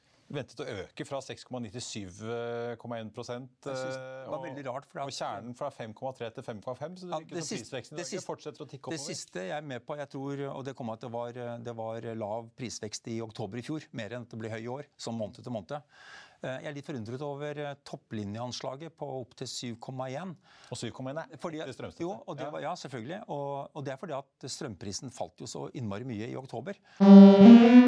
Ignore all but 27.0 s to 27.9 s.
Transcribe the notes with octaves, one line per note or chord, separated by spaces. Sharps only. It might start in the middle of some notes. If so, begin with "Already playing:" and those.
Already playing: G3
G3
A#3
B3